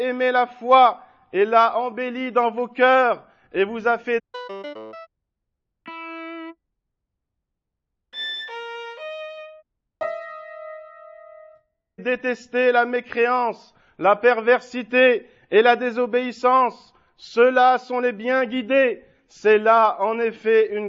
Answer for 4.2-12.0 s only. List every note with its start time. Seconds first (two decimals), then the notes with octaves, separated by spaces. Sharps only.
4.34 B4
4.49 G3
4.63 D4
4.75 A2
4.93 E5
5.88 E4
8.15 A6
8.50 A#4
9.00 D#5
10.01 D#5 E5